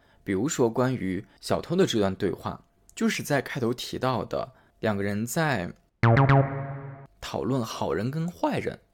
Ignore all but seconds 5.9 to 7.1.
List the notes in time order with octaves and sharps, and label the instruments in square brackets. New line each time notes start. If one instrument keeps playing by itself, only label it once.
[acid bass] A#2
C#3
C#3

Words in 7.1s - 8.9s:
讨论好人跟坏人。